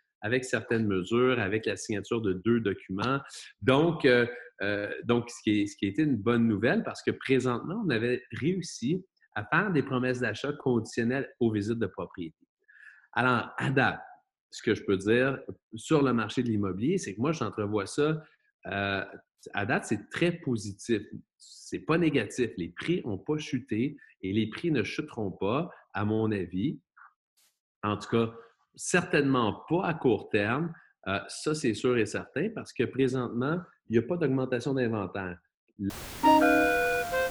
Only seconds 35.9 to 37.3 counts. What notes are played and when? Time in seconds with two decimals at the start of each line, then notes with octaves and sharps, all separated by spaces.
36.23 C#4 D#4 D#5 A#5
36.41 B4 F5 F6 G6
37.11 C5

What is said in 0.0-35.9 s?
avec certaines mesures, avec la signature de deux documents. Donc, euh, euh, donc ce, qui est, ce qui a été une bonne nouvelle parce que présentement, on avait réussi à faire des promesses d'achat conditionnelles aux visites de propriété. Alors, à date, ce que je peux dire sur le marché de l'immobilier, c'est que moi, j'entrevois ça. Euh, à date, c'est très positif. C'est pas négatif. Les prix n'ont pas chuté et les prix ne chuteront pas, à mon avis. En tout cas, certainement pas à court terme. Euh, ça, c'est sûr et certain, parce que présentement, il n'y a pas d'augmentation d'inventaire.